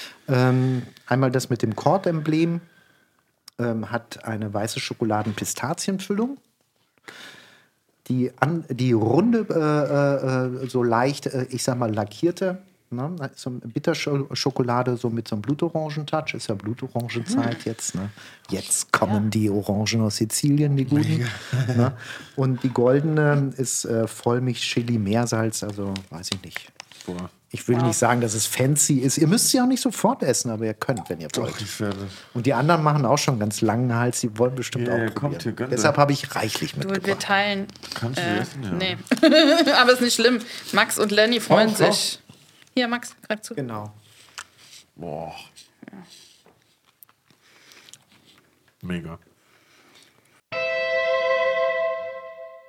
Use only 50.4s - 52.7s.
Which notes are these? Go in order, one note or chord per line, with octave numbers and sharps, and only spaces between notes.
C5 E5